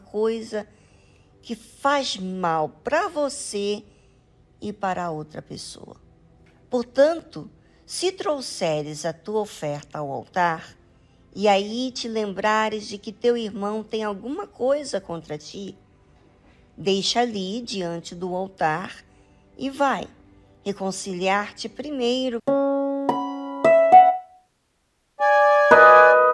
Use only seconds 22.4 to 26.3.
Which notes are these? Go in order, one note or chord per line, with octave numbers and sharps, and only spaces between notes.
C#4
B5
E5
F#5
D5 G#5
B4 D#5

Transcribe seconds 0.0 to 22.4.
coisa que faz mal para você e para a outra pessoa. Portanto, se trouxeres a tua oferta ao altar, e aí te lembrares de que teu irmão tem alguma coisa contra ti, deixa ali diante do altar e vai reconciliar-te primeiro